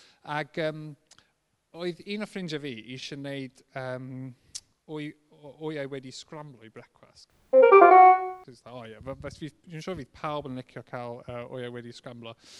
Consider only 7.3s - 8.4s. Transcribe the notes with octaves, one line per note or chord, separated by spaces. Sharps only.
C4
A#4
G4
F4
F#4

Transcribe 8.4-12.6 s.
Cos o ie, dwi'n siŵr fydd pawb yn licio cael uh, o'iau wedi scramblo.